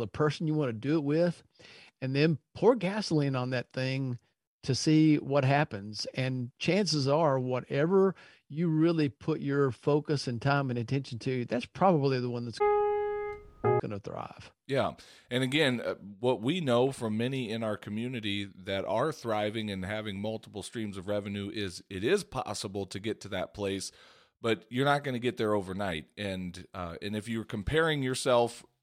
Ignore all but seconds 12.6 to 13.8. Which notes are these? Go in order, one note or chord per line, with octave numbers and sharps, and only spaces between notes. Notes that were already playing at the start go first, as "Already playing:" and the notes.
Already playing: G#4
B2 G#4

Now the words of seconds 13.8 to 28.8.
going to thrive. Yeah. And again, uh, what we know from many in our community that are thriving and having multiple streams of revenue is it is possible to get to that place, but you're not going to get there overnight. And uh, and if you're comparing yourself